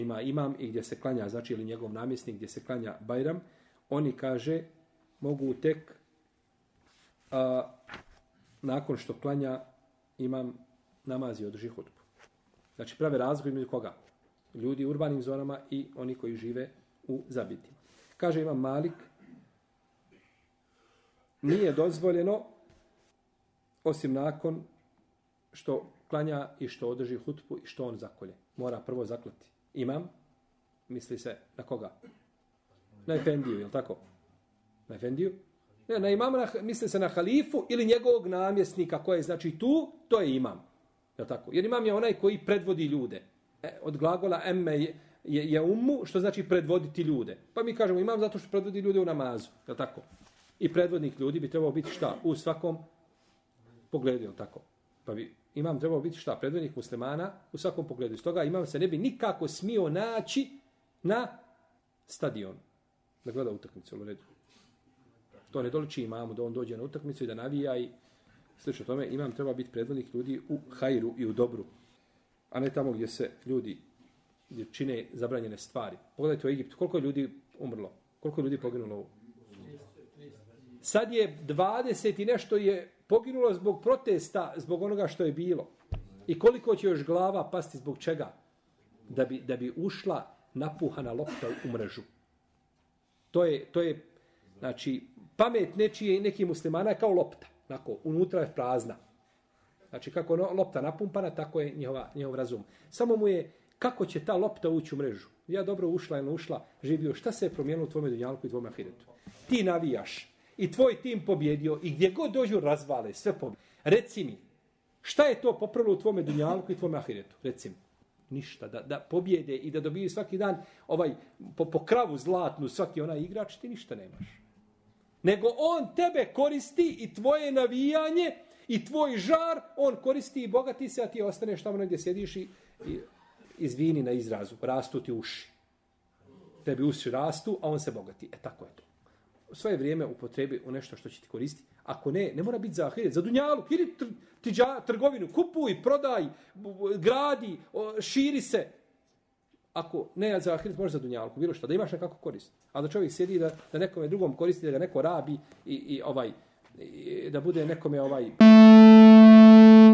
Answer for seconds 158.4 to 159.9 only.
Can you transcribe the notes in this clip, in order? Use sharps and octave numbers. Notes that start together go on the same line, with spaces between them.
A3